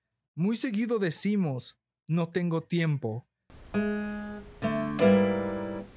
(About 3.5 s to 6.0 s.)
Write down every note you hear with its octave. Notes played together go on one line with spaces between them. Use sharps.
G#3
D3 A3
G#2 G3 A#3 E4 B4 D5